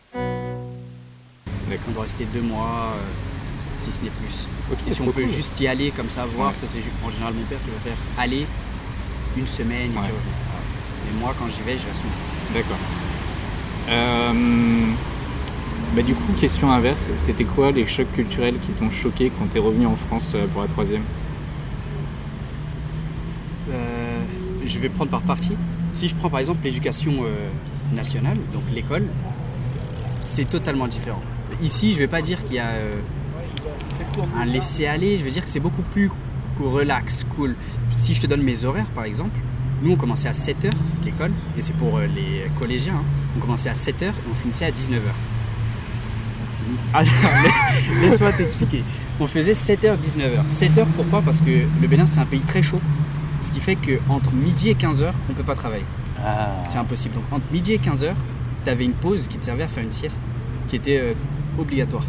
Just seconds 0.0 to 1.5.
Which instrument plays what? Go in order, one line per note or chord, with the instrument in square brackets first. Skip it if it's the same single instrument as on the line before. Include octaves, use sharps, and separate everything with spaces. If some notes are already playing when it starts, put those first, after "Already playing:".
[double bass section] B1 B2 F#3 [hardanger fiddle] B3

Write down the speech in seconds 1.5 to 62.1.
D'accord. On doit rester deux mois, si ce n'est plus. Si on peut cool. juste y aller comme ça, voir, Ouais. ça c'est en général mon père qui va faire aller une semaine et Ouais. Mais moi, quand j'y vais, je reste. D'accord. Euh, bah, du coup, question inverse, c'était quoi les chocs culturels qui t'ont choqué quand t'es revenu en France euh, pour la troisième? Euh, je vais prendre par partie. Si je prends par exemple l'éducation euh, nationale, donc l'école, c'est totalement différent. Ici, je vais pas dire qu'il y a un laisser-aller, je veux dire que c'est beaucoup plus relax, cool. Si je te donne mes horaires par exemple, nous on commençait à 7h l'école, et c'est pour euh, les collégiens, hein. on commençait à 7h et on finissait à 19h. Alors, laisse-moi t'expliquer. On faisait 7h, 19h. 7h pourquoi? Parce que le Bénin c'est un pays très chaud. Ce qui fait qu'entre midi et 15h, on ne peut pas travailler. C'est impossible. Donc entre midi et 15h, tu avais une pause qui te servait à faire une sieste, qui était euh, obligatoire.